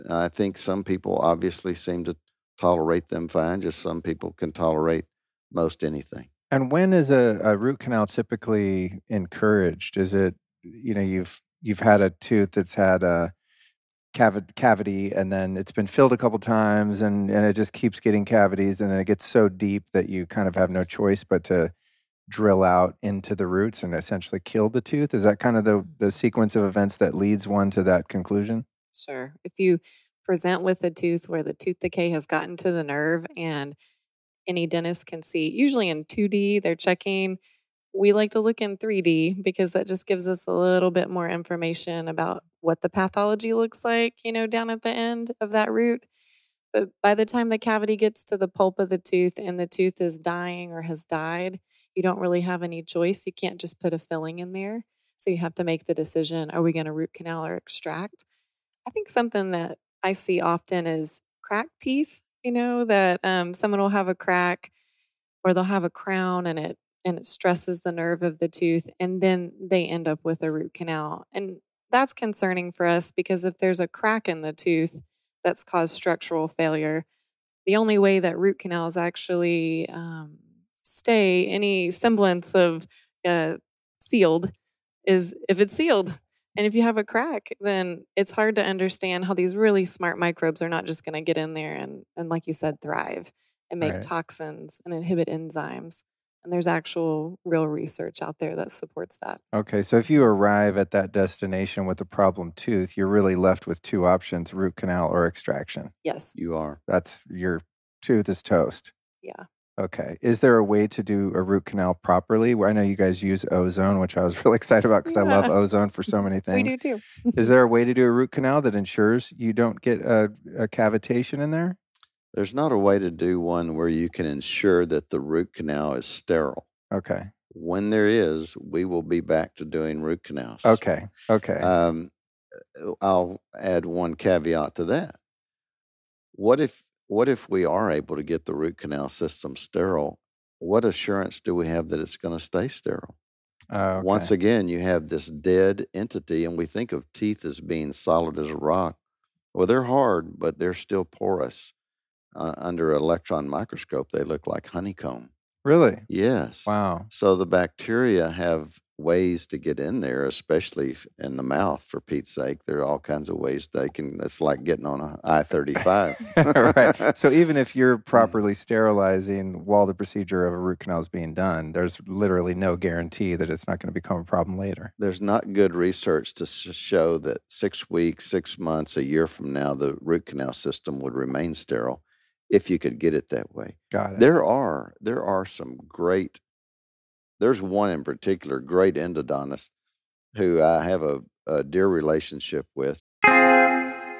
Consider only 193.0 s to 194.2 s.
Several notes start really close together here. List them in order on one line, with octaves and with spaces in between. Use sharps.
G#4 C4 F4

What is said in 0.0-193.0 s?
I think some people obviously seem to tolerate them fine, just some people can tolerate most anything. And when is a, a root canal typically encouraged? Is it, you know, you've you've had a tooth that's had a cavity and then it's been filled a couple times and, and it just keeps getting cavities and then it gets so deep that you kind of have no choice but to drill out into the roots and essentially kill the tooth? Is that kind of the, mm-hmm. the sequence of events that leads one to that conclusion? Sure. If you present with a tooth where the tooth decay has gotten to the nerve and any dentist can see, usually in 2D, they're checking. We like to look in 3D because that just gives us a little bit more information about what the pathology looks like, you know, down at the end of that root. But by the time the cavity gets to the pulp of the tooth and the tooth is dying or has died, you don't really have any choice. You can't just put a filling in there. So you have to make the decision are we going to root canal or extract? I think something that I see often is cracked teeth, you know, that um, someone will have a crack or they'll have a crown and it and it stresses the nerve of the tooth and then they end up with a root canal. And that's concerning for us because if there's a crack in the tooth, that's caused structural failure. The only way that root canals actually um, stay any semblance of uh, sealed is if it's sealed. And if you have a crack, then it's hard to understand how these really smart microbes are not just going to get in there and, and, like you said, thrive and make right. toxins and inhibit enzymes. And there's actual real research out there that supports that. Okay. So if you arrive at that destination with a problem tooth, you're really left with two options root canal or extraction. Yes. You are. That's your tooth is toast. Yeah. Okay. Is there a way to do a root canal properly? I know you guys use ozone, which I was really excited about because yeah. I love ozone for so many things. we do too. is there a way to do a root canal that ensures you don't get a, a cavitation in there? There's not a way to do one where you can ensure that the root canal is sterile. Okay. When there is, we will be back to doing root canals. Okay. Okay. Um, I'll add one caveat to that. What if what if we are able to get the root canal system sterile? What assurance do we have that it's going to stay sterile? Uh, okay. Once again, you have this dead entity, and we think of teeth as being solid as a rock. Well, they're hard, but they're still porous. Uh, under electron microscope, they look like honeycomb. Really? Yes. Wow. So the bacteria have ways to get in there, especially in the mouth. For Pete's sake, there are all kinds of ways they can. It's like getting on a I thirty five. Right. So even if you're properly sterilizing while the procedure of a root canal is being done, there's literally no guarantee that it's not going to become a problem later. There's not good research to show that six weeks, six months, a year from now, the root canal system would remain sterile if you could get it that way. Got it. There are there are some great there's one in particular, great endodontist, who I have a, a dear relationship with.